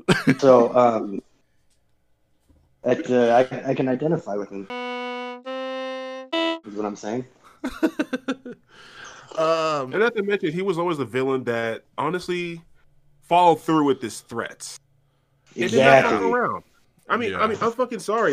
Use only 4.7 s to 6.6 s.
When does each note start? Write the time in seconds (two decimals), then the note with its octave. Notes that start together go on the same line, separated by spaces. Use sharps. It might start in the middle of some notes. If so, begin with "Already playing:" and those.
Already playing: B3
5.46 C4
6.33 E4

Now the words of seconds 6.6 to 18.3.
Is what I'm saying. Um, And not to mention, he was always the villain that honestly followed through with his threats. And did not fuck Exactly. around. I mean, Yeah. I mean, I'm fucking sorry.